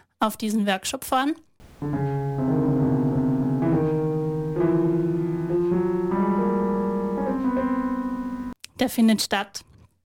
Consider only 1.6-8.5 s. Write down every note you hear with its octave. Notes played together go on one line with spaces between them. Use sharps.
D3
C#3
C3
D#3
D3
C#3
C3
B2
C3
C#3
E3
D#3
F3
E3
F3
F#3
G3
G#3
A#3
C#4
C4
B3
C4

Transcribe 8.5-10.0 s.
Der findet statt